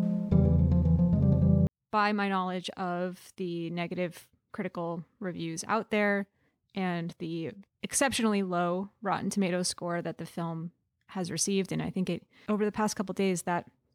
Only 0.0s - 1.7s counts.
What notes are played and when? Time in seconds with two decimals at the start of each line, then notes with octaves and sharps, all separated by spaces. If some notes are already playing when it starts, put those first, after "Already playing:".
Already playing: F3 G#3
0.31 E2 C#3 E3 G3
0.45 E3
0.59 F3
0.71 F3
0.85 E3
0.99 F3
1.12 F2 C#3 G#3
1.22 G3
1.32 F3
1.41 E3 G3